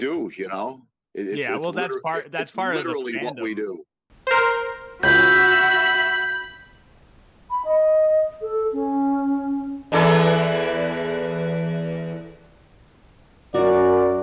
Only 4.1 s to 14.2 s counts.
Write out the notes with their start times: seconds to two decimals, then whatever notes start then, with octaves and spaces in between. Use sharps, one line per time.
4.27 A#4 C5
5.03 C#2 F#4 E5 B5 G6
7.50 B5
7.65 D#5
8.41 A4
8.73 C#4
9.92 E2 E3 A4
13.54 F#2 F#4 A#4 D5